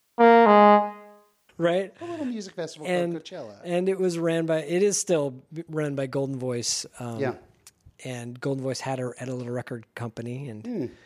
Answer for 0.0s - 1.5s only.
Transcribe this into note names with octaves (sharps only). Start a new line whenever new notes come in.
A#3
G#3